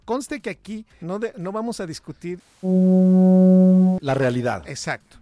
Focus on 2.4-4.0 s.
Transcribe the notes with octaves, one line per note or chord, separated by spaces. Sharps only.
F#3